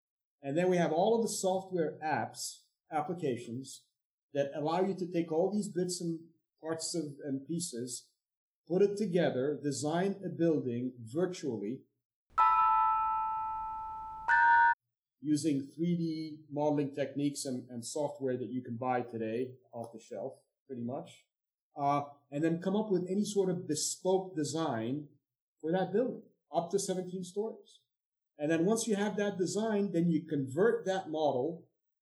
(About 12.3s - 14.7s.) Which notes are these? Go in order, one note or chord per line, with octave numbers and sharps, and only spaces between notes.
A5 B5 E6
A#5 F#6 G6 A6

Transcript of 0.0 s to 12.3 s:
And then we have all of the software apps, applications that allow you to take all these bits and parts of, and pieces, put it together, design a building virtually